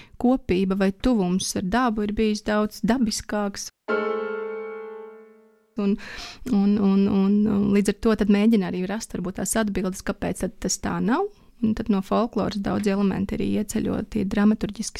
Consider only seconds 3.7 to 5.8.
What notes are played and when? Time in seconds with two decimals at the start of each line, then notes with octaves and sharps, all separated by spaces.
3.88 G#3 A3 A4 C5 F6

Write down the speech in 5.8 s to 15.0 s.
un, un, un, un, un līdz ar to mēģina arī rast varbūt tās atbildības atbildes, kāpēc tas tā nav. Un tad no folkloras daudz elementi arī ieceļot dramaturgiski